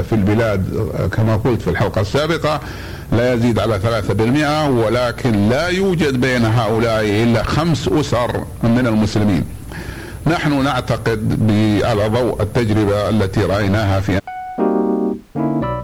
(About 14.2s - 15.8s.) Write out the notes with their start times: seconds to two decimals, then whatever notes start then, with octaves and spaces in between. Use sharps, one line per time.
14.27 F#5
14.58 G3 A#3 C4 D#4 F#4 G4
15.35 D3 A#3 C#4 D#4 E4
15.61 B1 F#3 D5 B5 E6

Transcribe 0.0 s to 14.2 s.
في البلاد كما قلت في الحلقة السابقة لا يزيد على ثلاثة بالمئة ولكن لا يوجد بين هؤلاء إلا خمس أسر من المسلمين. نحن نعتقد على ضوء التجربة التي رأيناها في